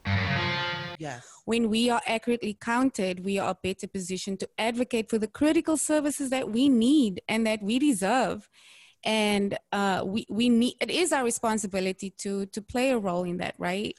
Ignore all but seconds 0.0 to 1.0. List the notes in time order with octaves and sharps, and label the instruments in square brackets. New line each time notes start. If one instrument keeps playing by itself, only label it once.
[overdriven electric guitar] G2
F#2
C#3
F3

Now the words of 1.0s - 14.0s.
Yes. When we are accurately counted, we are better positioned to advocate for the critical services that we need and that we deserve. And uh, we we need it is our responsibility to to play a role in that, right?